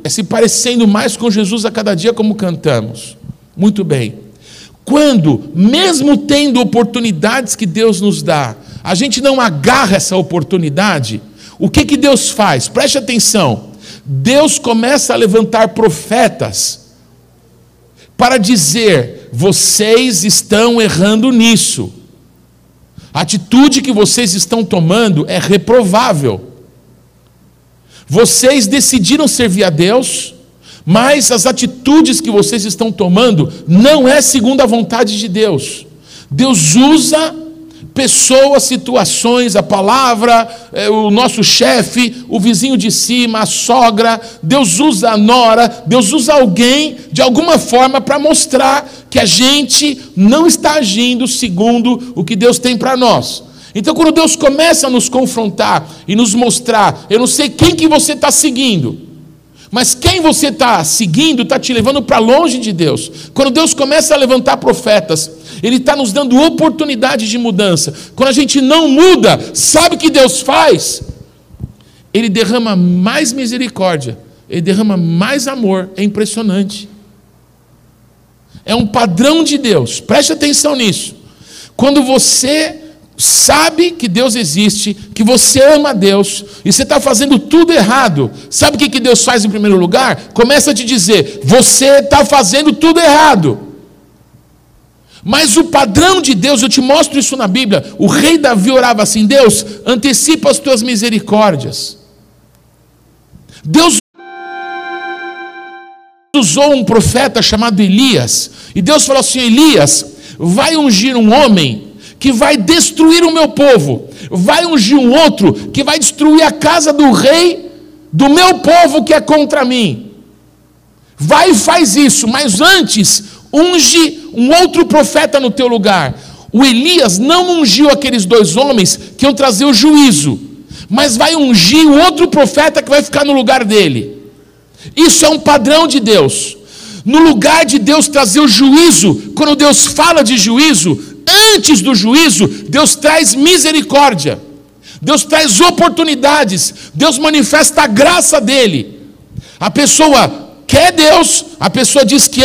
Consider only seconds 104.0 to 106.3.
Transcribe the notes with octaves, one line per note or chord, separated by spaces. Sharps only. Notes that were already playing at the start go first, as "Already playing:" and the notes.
F4 G5